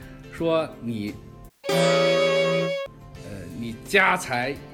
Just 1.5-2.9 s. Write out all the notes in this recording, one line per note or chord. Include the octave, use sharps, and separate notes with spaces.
E2 G4 C#5